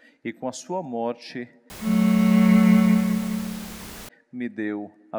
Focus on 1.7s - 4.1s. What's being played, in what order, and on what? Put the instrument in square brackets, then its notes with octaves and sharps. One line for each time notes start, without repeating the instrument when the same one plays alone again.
[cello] F#3 A3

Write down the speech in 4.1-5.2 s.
me deu a